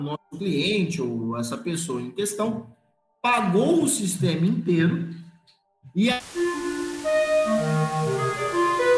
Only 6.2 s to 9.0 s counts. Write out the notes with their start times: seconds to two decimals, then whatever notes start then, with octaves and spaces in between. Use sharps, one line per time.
6.35 F4
6.54 D4
7.05 D#5
7.46 A3
7.58 D#3
7.85 D#3
8.05 C3
8.17 G#4
8.37 D5
8.52 F4
8.79 B4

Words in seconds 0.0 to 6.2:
nosso cliente ou essa pessoa em questão pagou o sistema inteiro e